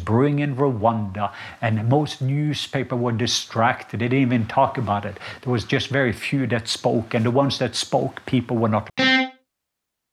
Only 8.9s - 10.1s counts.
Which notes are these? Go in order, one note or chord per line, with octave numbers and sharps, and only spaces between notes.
C4